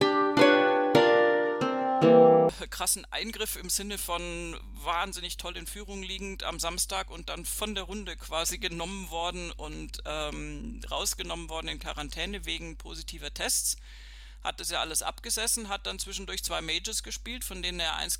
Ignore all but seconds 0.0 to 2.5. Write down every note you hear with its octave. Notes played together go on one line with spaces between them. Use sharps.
D4 G4
D4 F4 G4 B4 C#5
D4 F4 A#4 D5
C4
E3 G3 A#3